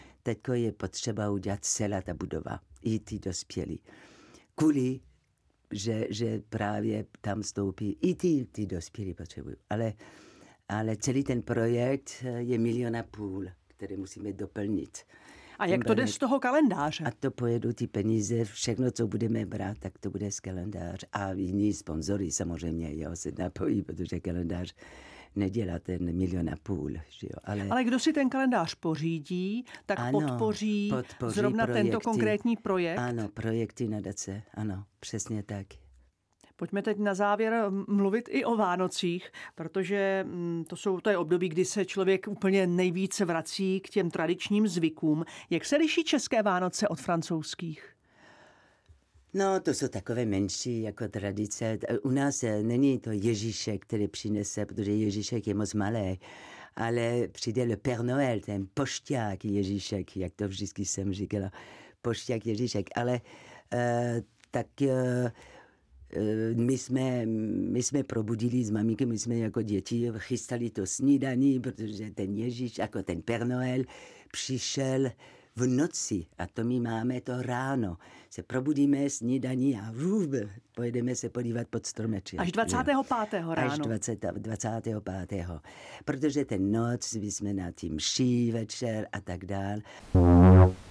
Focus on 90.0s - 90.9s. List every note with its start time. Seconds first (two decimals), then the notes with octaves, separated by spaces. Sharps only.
90.15 F#2
90.19 F2
90.43 F#2